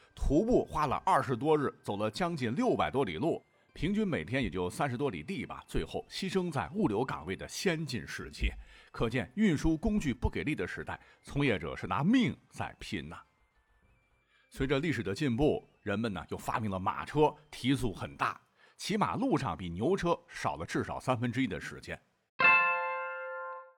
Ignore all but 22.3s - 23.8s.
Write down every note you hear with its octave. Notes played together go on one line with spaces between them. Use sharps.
C5 F5 A5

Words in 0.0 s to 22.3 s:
徒步花了二十多日，走了将近六百多里路。平均每天也就三十多里地吧，最后牺牲在物流岗位的先进世界，可见运输工具不给力的时代，从业者是拿命在拼呐。随着历史的进步，人们呢又发明了马车，提速很大，骑马路上比牛车少了至少三分之一的时间。